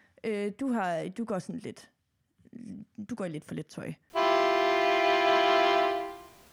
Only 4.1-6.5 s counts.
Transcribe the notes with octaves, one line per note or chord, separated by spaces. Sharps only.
E4 F4 G4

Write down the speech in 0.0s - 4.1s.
øh, du, har, du går sådan lidt, du går lidt for lidt tøj.